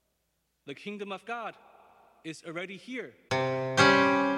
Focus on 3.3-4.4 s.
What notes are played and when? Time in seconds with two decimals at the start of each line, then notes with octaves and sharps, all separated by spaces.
3.31 C3
3.77 G3 C#4 G4 C5